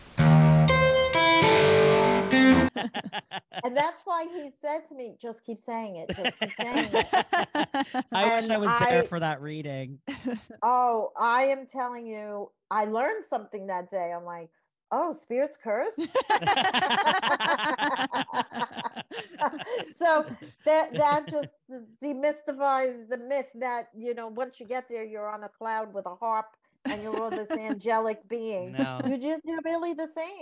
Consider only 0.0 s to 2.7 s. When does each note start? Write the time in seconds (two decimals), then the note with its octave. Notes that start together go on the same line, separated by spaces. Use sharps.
0.19 D#2
0.70 C5
1.15 E4
1.42 G3 A4
2.32 C4
2.52 E2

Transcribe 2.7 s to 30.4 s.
And that's why he said to me, just keep saying it. Just keep saying it. I wish I And was there I- for that reading. Oh, I am telling you, I learned something that day. I'm like, oh, spirits curse. so that that just demystifies the myth that you know once you get there, you're on a cloud with a harp and you're all this angelic being. No. You just you're really the same.